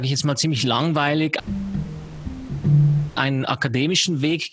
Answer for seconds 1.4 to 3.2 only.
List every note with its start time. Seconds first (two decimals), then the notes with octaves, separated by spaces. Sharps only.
1.47 G3
1.74 D#3
2.26 C4
2.50 G#2 C#3
2.64 D3 E3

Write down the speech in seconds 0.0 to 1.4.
ich jetzt mal, ziemlich langweilig